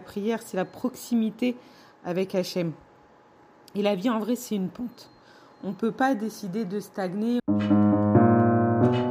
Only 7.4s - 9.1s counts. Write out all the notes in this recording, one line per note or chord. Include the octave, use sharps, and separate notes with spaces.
G#2
G#2
G#2
A#2
B2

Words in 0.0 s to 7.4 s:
prière, c'est la proximité avec Hachem. Et la vie en vrai, c'est une pente. On ne peut pas décider de stagner,